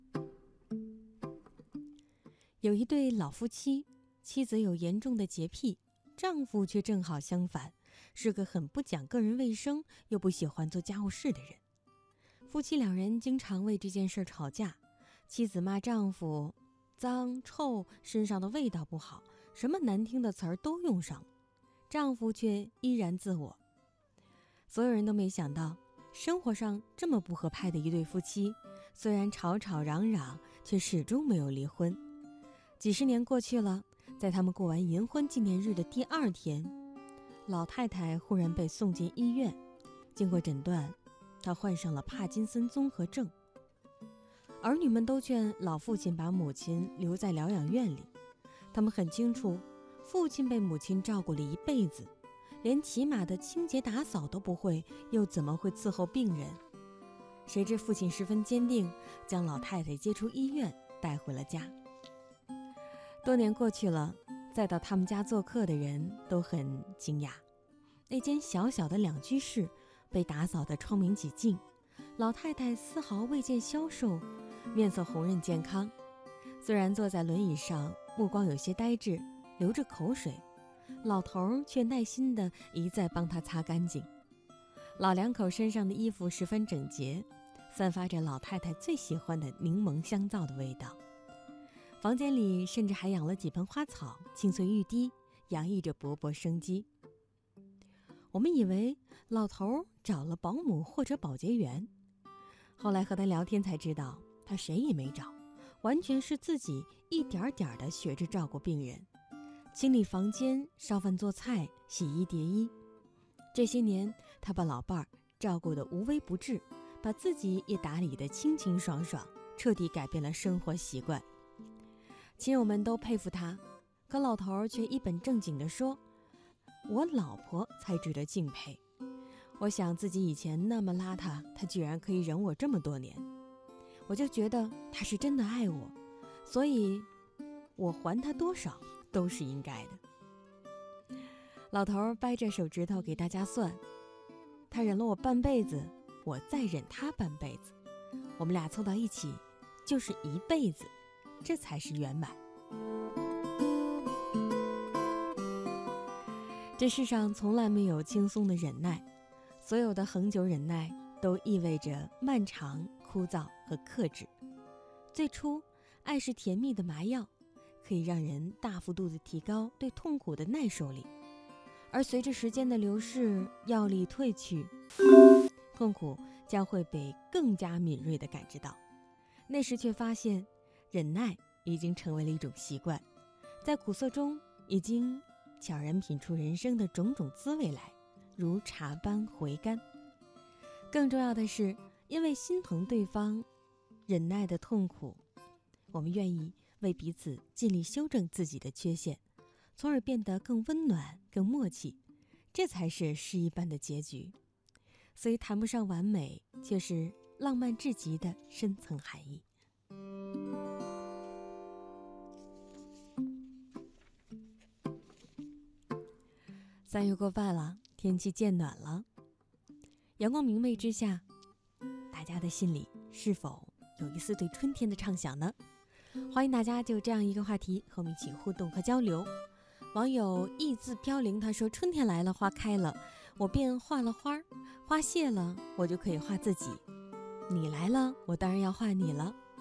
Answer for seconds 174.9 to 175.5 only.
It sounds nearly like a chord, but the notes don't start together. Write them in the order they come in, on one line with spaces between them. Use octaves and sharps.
G4 C#4 C4 F#4 E5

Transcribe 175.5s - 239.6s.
痛苦将会被更加敏锐地感知到。那时却发现，忍耐已经成为了一种习惯，在苦涩中已经悄然品出人生的种种滋味来，如茶般回甘。更重要的是，因为心疼对方忍耐的痛苦，我们愿意为彼此尽力修正自己的缺陷，从而变得更温暖、更默契。这才是诗一般的结局，虽谈不上完美，却是浪漫至极的深层含义。三月过半了，天气渐暖了，阳光明媚之下，大家的心里是否有一丝对春天的畅想呢？欢迎大家就这样一个话题和我们一起互动和交流。网友意字飘零，他说：“春天来了，花开了，我便画了花儿；花谢了，我就可以画自己。你来了，我当然要画你了；